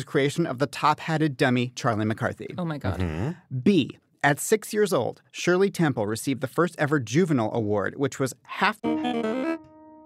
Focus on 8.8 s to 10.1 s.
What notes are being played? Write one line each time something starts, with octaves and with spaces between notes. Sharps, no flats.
A#3 D#4
B3
A#3
A3
C4
E4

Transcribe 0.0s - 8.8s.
creation of the top hatted dummy Charlie McCarthy. Oh my God. Mm-hmm. B. At six years old, Shirley Temple received the first ever juvenile award, which was half